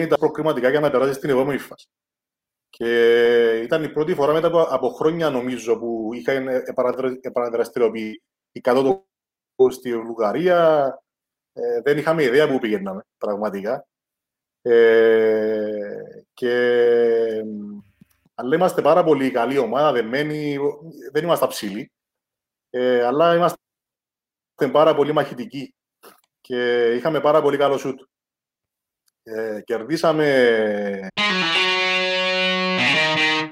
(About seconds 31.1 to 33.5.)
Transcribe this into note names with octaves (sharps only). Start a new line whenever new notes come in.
G#3
F#3
E3
F#3
B2
C#3
D#3
D#3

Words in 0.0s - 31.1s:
ήταν προκριματικά για να περάσει στην επόμενη φάση. Και ήταν η πρώτη φορά μετά από χρόνια, νομίζω, που είχα επαναδραστηριοποιεί η κατώτο στη Βουλγαρία. Ε, δεν είχαμε ιδέα που πηγαίναμε, πραγματικά. Ε, και αλλά είμαστε πάρα πολύ καλή ομάδα, δεμένοι, δεν είμαστε ψηλοί, ε, αλλά είμαστε πάρα πολύ μαχητικοί και είχαμε πάρα πολύ καλό σούτ. Ε, κερδίσαμε